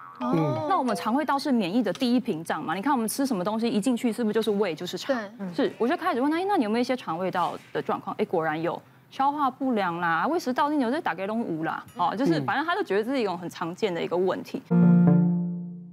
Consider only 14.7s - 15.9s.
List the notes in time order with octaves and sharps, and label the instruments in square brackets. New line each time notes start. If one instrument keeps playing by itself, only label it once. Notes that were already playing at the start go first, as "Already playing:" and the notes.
Already playing: [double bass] F3 [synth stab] A#3
[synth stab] D3
D3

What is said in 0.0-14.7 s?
嗯，那我们肠胃道是免疫的第一屏障嘛？你看我们吃什么东西一进去，是不是就是胃就是肠？是，我就开始问他，哎，那你有没有一些肠胃道的状况？哎，果然有。消化不良啦，胃食道逆流，这打给拢无啦，哦，就是反正他就觉得这是一种很常见的一个问题。